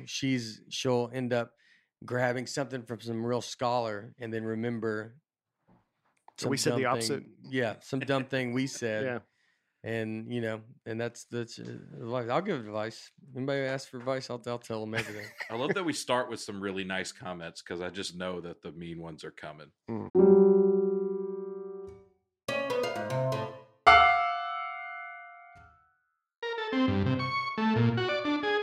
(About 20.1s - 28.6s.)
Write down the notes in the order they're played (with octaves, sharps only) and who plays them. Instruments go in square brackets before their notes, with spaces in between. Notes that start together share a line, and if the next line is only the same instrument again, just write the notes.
[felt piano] F#3 G3
[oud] C#4
B3
F5
G#2
C3
A2
[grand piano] F5 F#5 D6 E6 C7
[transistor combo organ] A#4
A4
C4
G2
C3
C#6
A3
A#2
F#4
D5
D4
G#4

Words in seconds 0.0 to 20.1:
she's she'll end up grabbing something from some real scholar, and then remember. So we said the opposite? thing- yeah, some dumb thing we said Yeah. And you know, and that's that's uh, advice. I'll give advice. Anybody ask for advice, I'll I'll tell them everything. I love that we start with some really nice comments because I just know that the mean ones are coming, Mm.